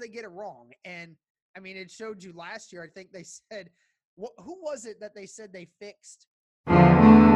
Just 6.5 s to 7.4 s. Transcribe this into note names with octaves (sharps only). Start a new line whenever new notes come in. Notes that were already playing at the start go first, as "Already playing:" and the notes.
E2 D3 F3
A3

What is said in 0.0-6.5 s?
they get it wrong. And I mean, it showed you last year. I think they said, wh- who was it that they said they fixed?